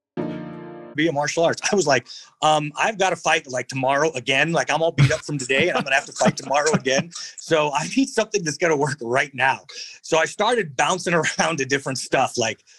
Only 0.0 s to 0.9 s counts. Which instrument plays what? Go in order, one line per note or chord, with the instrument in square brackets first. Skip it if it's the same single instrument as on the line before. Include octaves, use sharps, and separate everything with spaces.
[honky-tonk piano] D3 F3 A#3 D#4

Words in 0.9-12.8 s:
be a martial arts. I was like, um, I've got to fight like tomorrow again. Like I'm all beat up from today and I'm going to have to fight tomorrow again. So I need something that's going to work right now. So I started bouncing around to different stuff like,